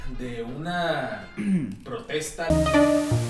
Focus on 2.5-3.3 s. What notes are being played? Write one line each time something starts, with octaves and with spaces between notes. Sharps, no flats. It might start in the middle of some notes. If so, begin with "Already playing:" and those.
Already playing: D2 C#3 E3 D#4 D#5
D#5
D4 D5
A#2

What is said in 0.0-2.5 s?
de una protesta